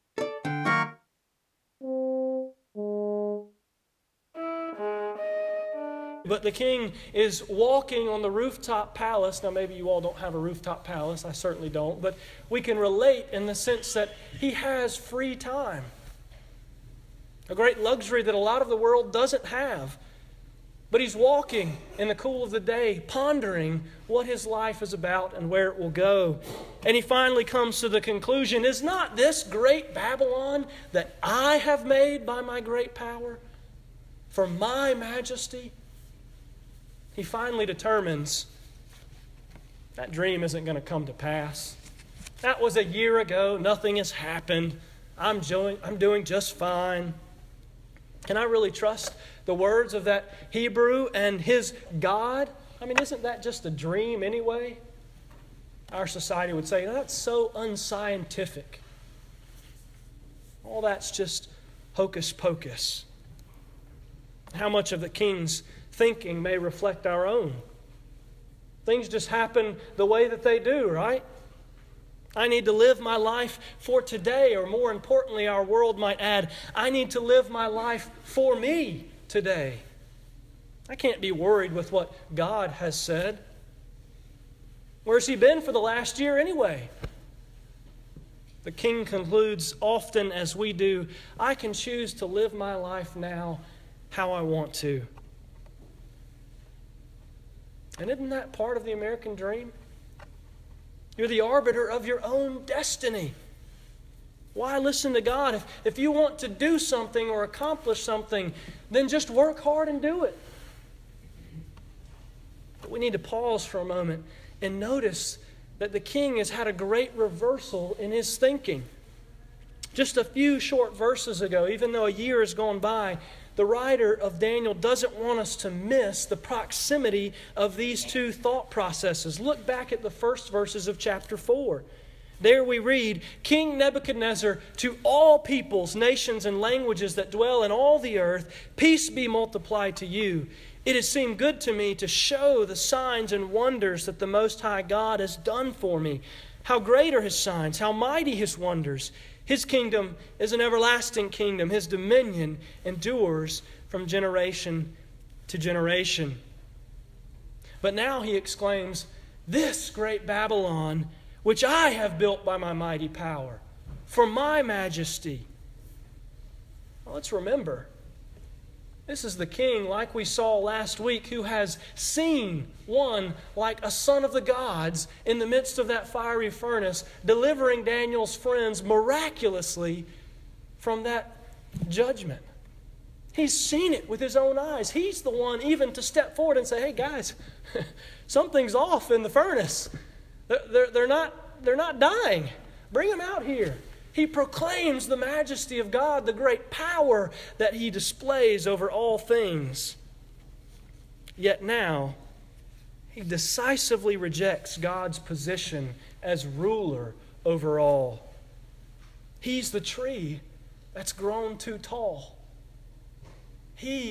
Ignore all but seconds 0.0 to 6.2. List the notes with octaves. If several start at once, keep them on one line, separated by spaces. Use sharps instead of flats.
A4 D5
D3 G5
D#3 F#3 A#3 D#4 A#4 C#6
C4
G#3
E4
G#3
D#5
D4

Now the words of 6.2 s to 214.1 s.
but the king is walking on the rooftop palace. Now, maybe you all don't have a rooftop palace, I certainly don't, but we can relate in the sense that he has free time. A great luxury that a lot of the world doesn't have. But he's walking in the cool of the day, pondering what his life is about and where it will go. And he finally comes to the conclusion Is not this great Babylon that I have made by my great power for my majesty? He finally determines that dream isn't going to come to pass. That was a year ago. Nothing has happened. I'm doing, I'm doing just fine. Can I really trust the words of that Hebrew and his God? I mean, isn't that just a dream anyway? Our society would say, oh, that's so unscientific. All that's just hocus pocus. how much of the king's thinking may reflect our own. Things just happen the way that they do, right? I need to live my life for today, or more importantly, our world might add, I need to live my life for me today. I can't be worried with what God has said. Where's He been for the last year anyway? The king concludes often as we do I can choose to live my life now how I want to. And isn't that part of the American dream? You're the arbiter of your own destiny. Why listen to God? If, if you want to do something or accomplish something, then just work hard and do it. But we need to pause for a moment and notice that the king has had a great reversal in his thinking. Just a few short verses ago, even though a year has gone by, the writer of Daniel doesn't want us to miss the proximity of these two thought processes. Look back at the first verses of chapter 4. There we read King Nebuchadnezzar, to all peoples, nations, and languages that dwell in all the earth, peace be multiplied to you. It has seemed good to me to show the signs and wonders that the Most High God has done for me. How great are his signs, how mighty his wonders. His kingdom is an everlasting kingdom, his dominion endures from generation to generation. But now he exclaims, This great Babylon, which I have built by my mighty power, for my majesty. Well, let's remember this is the king, like we saw last week, who has seen one like a son of the gods in the midst of that fiery furnace, delivering Daniel's friends miraculously from that judgment. He's seen it with his own eyes. He's the one even to step forward and say, hey, guys, something's off in the furnace. They're, they're, not, they're not dying. Bring them out here. He proclaims the majesty of God, the great power that he displays over all things. Yet now, he decisively rejects God's position as ruler over all. He's the tree that's grown too tall. He